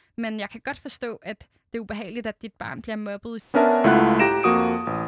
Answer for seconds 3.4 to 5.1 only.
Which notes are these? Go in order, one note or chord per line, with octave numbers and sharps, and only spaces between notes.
B3 C#4 D4 A#4 E5 A5
C#2 A3 E4 F4 F#5 F#6
A2 G4 A#5 A#6 D7 E7
F2 A#3 F#4 D#6 D7
A1